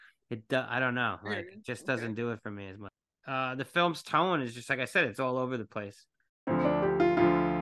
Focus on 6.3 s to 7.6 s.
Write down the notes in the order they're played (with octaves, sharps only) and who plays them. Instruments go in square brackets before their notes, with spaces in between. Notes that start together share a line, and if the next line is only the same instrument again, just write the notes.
[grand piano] D2 D3 F3 [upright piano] C4
[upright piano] D4
G4
F4
[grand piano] D2 D3 F3 [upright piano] F4